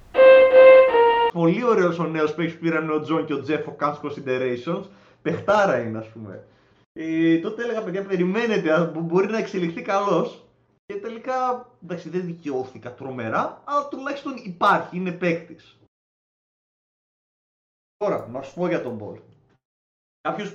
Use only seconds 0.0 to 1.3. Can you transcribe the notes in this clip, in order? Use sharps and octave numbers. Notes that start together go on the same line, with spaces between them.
C5
C5
A#4